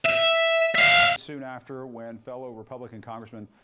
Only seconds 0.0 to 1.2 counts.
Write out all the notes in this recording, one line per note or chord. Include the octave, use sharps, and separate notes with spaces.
E5
E5 F5